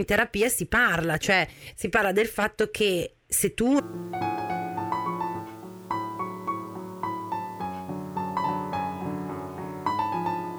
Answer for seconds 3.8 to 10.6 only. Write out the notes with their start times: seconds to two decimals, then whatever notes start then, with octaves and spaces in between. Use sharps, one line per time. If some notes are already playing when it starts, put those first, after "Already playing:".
Already playing: A2 F3
3.93 F3
4.13 F#5
4.21 A2 G#5
4.38 G#5
4.49 F3 F#5
4.77 A2 A5
4.92 B5
5.06 F3 C#6
5.20 A5
5.35 A2
5.63 F#3
5.90 A2 B5
6.19 F#3 C#6
6.47 A2 C#6
6.75 F#3
7.03 A2 B5
7.32 F#3 A5
7.60 F#2 G#5
7.88 D3 F#3
8.16 F#2 A5
8.37 B5
8.44 D3 F#3 A5
8.72 F#2 G#5
9.01 D3 F#3
9.29 F#2
9.58 D3 F#3
9.86 G#2 B5
9.99 A5
10.12 F3 G#5
10.26 A5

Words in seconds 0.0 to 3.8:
terapia si parla, cioè si parla del fatto che se tu